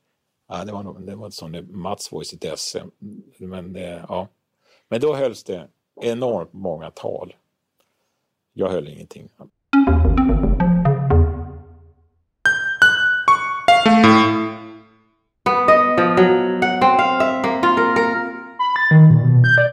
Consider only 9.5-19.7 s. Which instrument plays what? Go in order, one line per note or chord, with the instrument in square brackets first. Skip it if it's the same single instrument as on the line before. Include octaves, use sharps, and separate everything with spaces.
[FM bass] C#4
D#2
G#1
C4
G#1
F1
F3
C#3
E2
[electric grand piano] G6
F#6
C#6
F5
A3
A2
[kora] B3
D#5
F3
F#3
F#5
C4
F5
E5
A#3
F4
A#4
A#4
[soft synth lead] B5
A6
D#3
A#2
B2
G6
D5